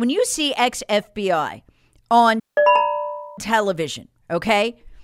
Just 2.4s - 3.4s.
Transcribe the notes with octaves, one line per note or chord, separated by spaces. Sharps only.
D5
B5
A#5